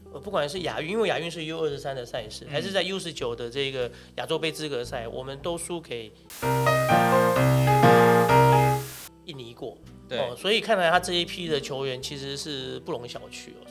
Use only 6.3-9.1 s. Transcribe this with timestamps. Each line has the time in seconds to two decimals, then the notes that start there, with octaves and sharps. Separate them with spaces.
6.42 C2 A#4
6.66 D#5
6.89 A#2 F3 A#3 G5
7.12 C5
7.36 C2
7.67 G#4
7.83 A#2 F3 A#3
7.98 G#4
8.29 C2 A#4
8.52 G#4